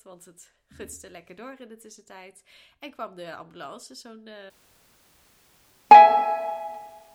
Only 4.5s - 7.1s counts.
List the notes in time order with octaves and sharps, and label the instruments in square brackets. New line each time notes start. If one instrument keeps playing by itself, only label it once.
[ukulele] E5 G#5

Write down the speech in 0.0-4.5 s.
Want het gutste lekker door in de tussentijd. En kwam de ambulance zo'n